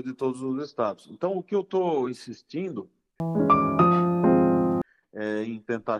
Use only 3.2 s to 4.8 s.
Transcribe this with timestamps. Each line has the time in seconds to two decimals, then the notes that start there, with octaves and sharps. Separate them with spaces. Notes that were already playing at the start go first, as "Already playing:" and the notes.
Already playing: E3
3.35 G#3 C#4
3.50 D6
3.79 F3 D#6
4.23 G#3 C4 F4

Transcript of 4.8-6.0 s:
é, em tentar